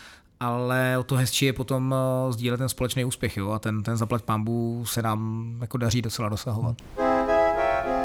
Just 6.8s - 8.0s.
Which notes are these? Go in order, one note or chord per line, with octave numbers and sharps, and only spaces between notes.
C4 E4 G#4 C5
E4 G#4 E5 G#5
F4 A#4 C#5 E5 G5
C4 F4 G#4